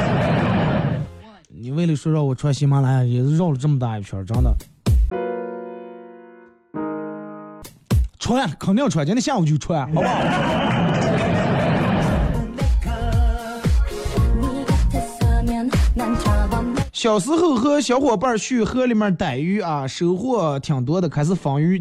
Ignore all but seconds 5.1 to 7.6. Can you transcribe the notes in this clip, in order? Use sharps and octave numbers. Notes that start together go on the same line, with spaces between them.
F#3 A#3 F4 B4
D#3 G#3 D#4 A#4